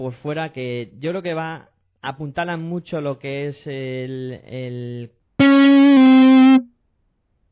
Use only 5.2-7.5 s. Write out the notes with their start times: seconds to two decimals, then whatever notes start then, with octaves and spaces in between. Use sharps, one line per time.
5.40 C#4
5.97 C4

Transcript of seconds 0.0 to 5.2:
por fuera que yo creo que va apuntalan mucho lo que es el, el